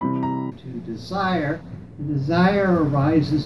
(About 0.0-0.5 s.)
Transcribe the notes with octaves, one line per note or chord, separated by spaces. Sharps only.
C3 E3 G3 C4 B5
A#5